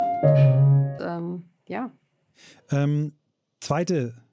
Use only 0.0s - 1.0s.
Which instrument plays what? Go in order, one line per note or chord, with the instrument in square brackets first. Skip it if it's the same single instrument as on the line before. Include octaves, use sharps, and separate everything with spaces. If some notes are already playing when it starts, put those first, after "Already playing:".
Already playing: [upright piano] F5
[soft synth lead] D3 [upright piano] C#5 D#5
[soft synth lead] C#3
C3
C#3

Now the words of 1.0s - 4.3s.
ähm, ja. Ähm, Zweite